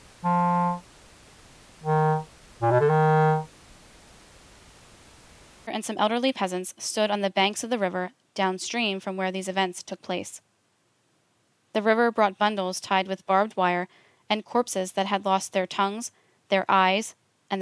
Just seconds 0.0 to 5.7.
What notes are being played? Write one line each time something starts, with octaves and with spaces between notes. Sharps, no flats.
F3
D#3
A#2
B2
D3
D#3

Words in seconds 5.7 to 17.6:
and some elderly peasants stood on the banks of the river downstream from where these events took place. The river brought bundles tied with barbed wire and corpses that had lost their tongues, their eyes, and